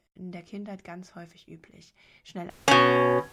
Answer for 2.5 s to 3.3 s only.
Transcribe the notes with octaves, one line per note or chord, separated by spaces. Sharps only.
B2 C#4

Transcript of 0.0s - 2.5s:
in der Kindheit ganz häufig üblich. Schnell